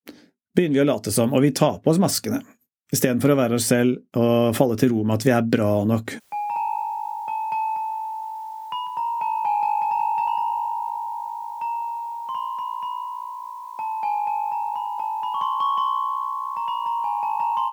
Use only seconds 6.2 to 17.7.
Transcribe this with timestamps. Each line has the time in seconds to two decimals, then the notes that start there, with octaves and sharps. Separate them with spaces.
6.32 G#5
6.50 A#5
6.56 A5
7.28 A5
7.52 A5
7.76 A5
8.72 B5
8.87 B5
8.97 A#5
9.21 A5
9.45 G#5
9.63 A5
9.82 A5
9.91 A#5
10.00 A5
10.18 A#5
10.28 B5
10.38 A#5
11.61 A#5
12.29 C6
12.35 B5
12.59 B5
12.83 B5
13.79 A5
14.03 G#5
14.27 A5
14.52 A#5
14.76 B5
14.99 A5
15.23 B5
15.34 C#6
15.41 C6
15.60 C#6
15.78 C6
16.57 A#5
16.68 B5
16.86 A#5
17.04 G#5
17.23 A5
17.40 A#5
17.57 C6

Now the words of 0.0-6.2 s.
begynner vi å late som, og vi tar på oss maskene. Istedenfor å være oss selv og falle til ro med at vi er bra nok